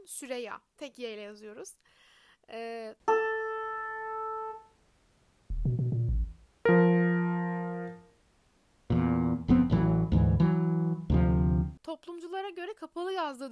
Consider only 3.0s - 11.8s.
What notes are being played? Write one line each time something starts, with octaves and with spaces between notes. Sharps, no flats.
A4
D#1
B2
B2
A#2
A1
F3 A#4
E2 A#2
F#1 F2 B3 C4
A1 A2 E3 F#3
D2 G#2 E3
E3 F#3
D2 C3 F3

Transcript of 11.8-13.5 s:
toplumculara göre kapalı yazdığı